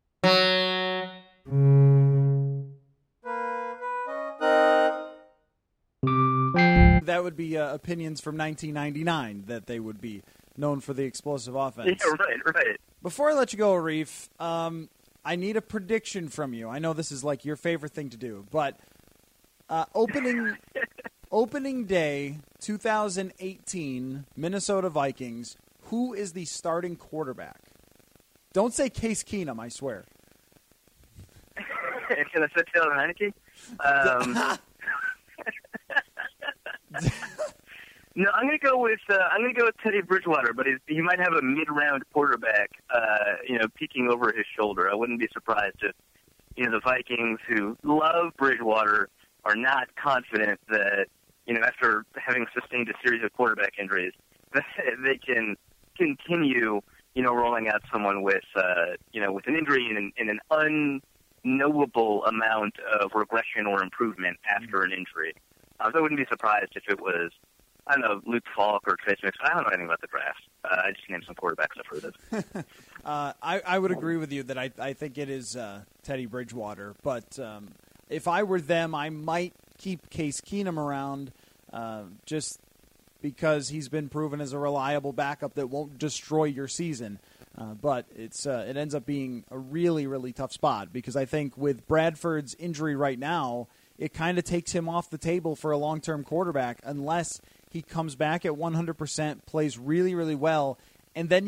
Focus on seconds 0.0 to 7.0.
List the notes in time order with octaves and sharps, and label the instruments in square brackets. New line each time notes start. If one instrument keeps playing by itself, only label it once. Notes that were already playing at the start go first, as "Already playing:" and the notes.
[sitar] F#3
[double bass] C#3
[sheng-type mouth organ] A#3 B4
B4
C#4 D#5
C4 D#4 A#4 D#6 F#6
[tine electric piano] C3 D6
F3 G5 C7
[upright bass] C#2 G#2